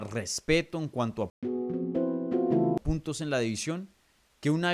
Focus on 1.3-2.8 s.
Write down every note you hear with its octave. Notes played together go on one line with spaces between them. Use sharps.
B3 F#4 G#4
F3 C4
C4 E4 B4 C5
B3 C4 F4 F#4 A4 C5
C#3 E3 A3 E4 F4 A4